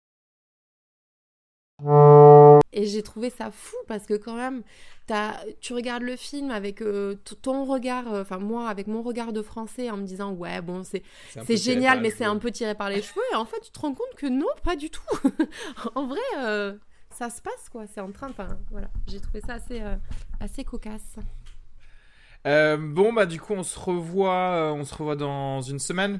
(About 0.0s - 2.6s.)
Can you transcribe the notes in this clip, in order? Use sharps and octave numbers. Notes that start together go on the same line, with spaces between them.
D3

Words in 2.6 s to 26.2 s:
Et j'ai trouvé ça fou parce que quand même, as, tu regardes le film avec euh, ton regard, euh, enfin moi avec mon regard de français en me disant ouais bon c'est c'est génial mais c'est un peu tiré par les cheveux et en fait tu te rends compte que non pas du tout. en vrai euh, ça se passe quoi, c'est en train, enfin voilà, j'ai trouvé ça assez euh, assez cocasse. Euh, bon bah du coup on se revoit, euh, on se revoit dans une semaine